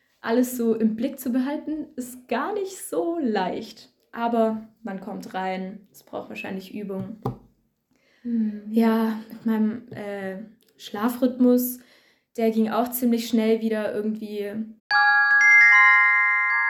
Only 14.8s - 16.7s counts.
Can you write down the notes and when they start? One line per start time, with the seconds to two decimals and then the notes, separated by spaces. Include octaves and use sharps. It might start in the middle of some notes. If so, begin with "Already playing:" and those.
14.91 G#5 D6 F6 G#6
15.31 G#6
15.41 C7
15.51 C7
15.61 A#6
15.71 G#5 C6 F6
16.50 A#5 D6 F6 G#6